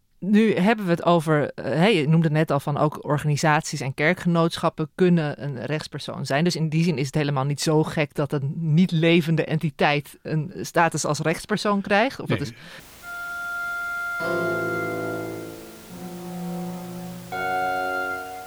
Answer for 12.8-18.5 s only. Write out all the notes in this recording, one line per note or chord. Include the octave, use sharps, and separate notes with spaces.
F5
A1 E3 F3
B2 F3 F#3
F#2 F5 F#5